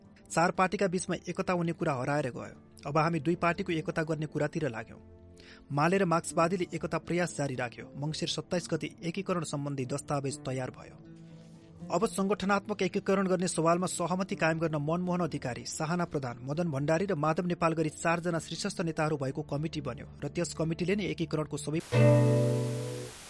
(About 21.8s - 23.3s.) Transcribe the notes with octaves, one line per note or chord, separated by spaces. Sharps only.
B2 A3 D4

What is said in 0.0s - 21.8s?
चार पार्टीका बीचमा एकता हुने कुरा हराएर गयो। अब हामी दुई पार्टीको एकता गर्ने कुरातिर लाग्यौं। माले र मार्क्सवादीले एकता प्रयास जारी राख्यो। मंगिर सत्ताइस गति एकीकरण सम्बन्धी दस्तावेज तयार भयो। अब संगठनात्मक एकीकरण गर्ने सवालमा सहमति कायम गर्न मनमोहन अधिकारी साहना प्रधान मदन भण्डारी र माधव नेपाल गरी चारजना शीर्षस्थ नेताहरू भएको कमिटी बन्यो र त्यस कमिटिले नै एकीकरणको सबै